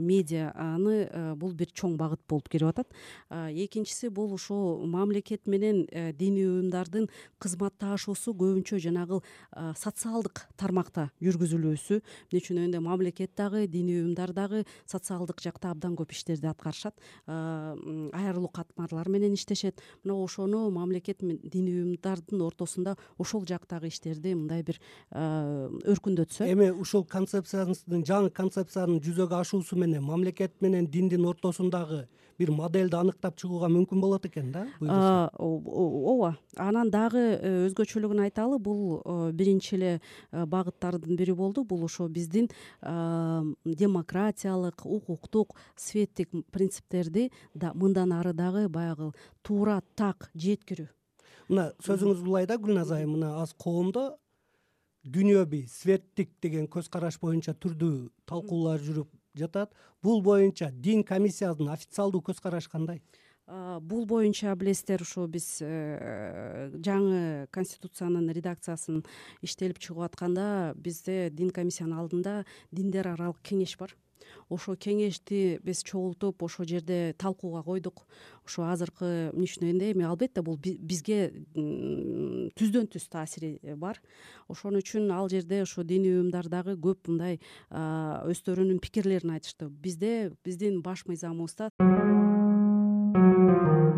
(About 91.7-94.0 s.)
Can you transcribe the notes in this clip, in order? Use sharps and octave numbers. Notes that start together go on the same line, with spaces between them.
F#3
F#3
G#3
F#3
F#3
F3
D#3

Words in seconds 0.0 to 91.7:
медианы э, бул бир чоң багыт болуп келип атат. Экинчиси бул ушул мамлекет менен э, диний уюмдардын кызматташуусу көбүнчө жанагы социалдык тармакта жүргүзүлүүсү. Эмне үчүн? Дегенде мамлекет дагы диний уюмдар дагы социалдык жакта абдан көп иштерди аткарышат. Айрылуу катмарлар менен иштешет. Мына ошону мамлекет диний уюмдардын ортосунда ошол жактагы иштерди мындай бир өркүндөтсө. Эми ушул концепциянын жаңы концепциянын жүзөгө ашуусу менен мамлекет менен диндин ортосундагы бир модельди аныктап чыгууга мүмкүн болот экен да? Буюрса ооба анан дагы э, өзгөчөлүгүн айталы бул э, биринчи эле э, багыттардын бири болду. Бул ошо биздин демократиялык укуктук светтик принциптерди мындан ары дагы баягы туура так жеткирүү. Мына сөзүңүз улай да гүлназ айым мына азыр коомдо. Дүнүйөбүй светтик деген көз караш боюнча түрдүү талкуулар жүрүп жатат. Бул боюнча дин комиссиянын официалдуу көз карашы кандай бул боюнча билесиздер ушу биз э, жаңы конституциянын редакциясын иштелип чыгып атканда бизде дин комиссиянын алдында диндер аралык кеңеш бар ошол кеңешти биз чогултуп ошол жерде талкууга койдук. Ошо азыркы эмне эми албетте бул бизге түздөн түз таасири бар. Ошон үчүн ал жерде ошо диний уюмдар дагы көп мындай өздөрүнүн пикирлерин айтышты бизде биздин баш мыйзамыбызда